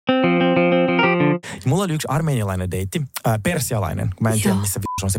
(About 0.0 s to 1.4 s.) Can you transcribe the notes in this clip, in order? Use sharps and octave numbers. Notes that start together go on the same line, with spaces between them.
C4
F3
C4
F3
C4
F3
A#4
F3 G4
D3